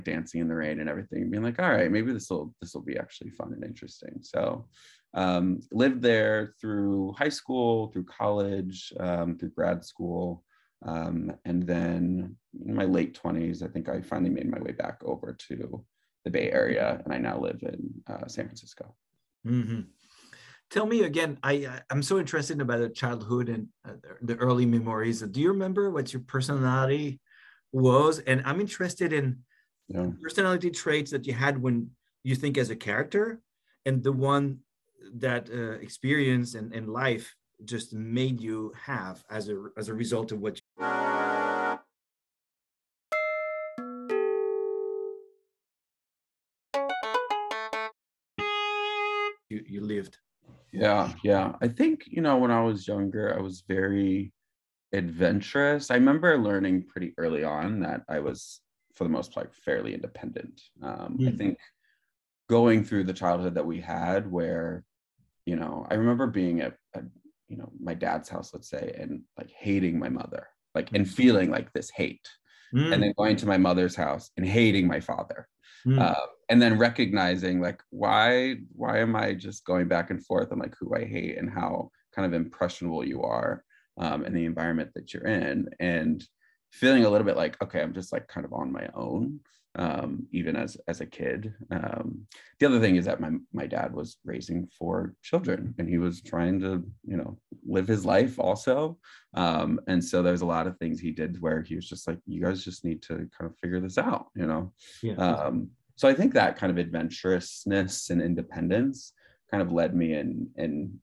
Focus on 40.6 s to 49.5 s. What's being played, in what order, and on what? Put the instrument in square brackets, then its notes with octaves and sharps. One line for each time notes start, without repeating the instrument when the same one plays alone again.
[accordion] B2 G#3 C#4 D4 F#4 A#4
[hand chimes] D#5 E6 C7
B3
G4 A4
[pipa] C#4
F#5
A3
B4
G#4
A3
A3
[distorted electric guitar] G#4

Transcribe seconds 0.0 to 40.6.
dancing in the rain and everything, being like, all right, maybe this will this will be actually fun and interesting. So um, lived there through high school, through college, um, through grad school. Um, and then in my late 20s, I think I finally made my way back over to the Bay Area, and I now live in uh, San Francisco. Mm-hmm. Tell me again. I I'm so interested about the childhood and uh, the early memories. Do you remember what your personality was? And I'm interested in yeah. personality traits that you had when you think as a character, and the one that uh, experience and, and life just made you have as a as a result of what